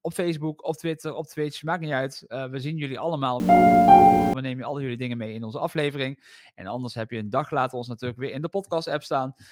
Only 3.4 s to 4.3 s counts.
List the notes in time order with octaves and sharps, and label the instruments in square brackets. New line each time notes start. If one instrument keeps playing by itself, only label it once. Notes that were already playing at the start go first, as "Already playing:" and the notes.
Already playing: [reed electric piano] F#3 A#3 D4
[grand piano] F5
G5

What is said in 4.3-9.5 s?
We nemen al jullie dingen mee in onze aflevering. En anders heb je een dag later ons natuurlijk weer in de podcast app staan.